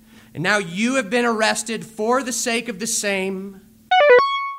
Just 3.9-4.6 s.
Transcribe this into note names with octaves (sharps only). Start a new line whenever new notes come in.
F#5
D5
B4
C#6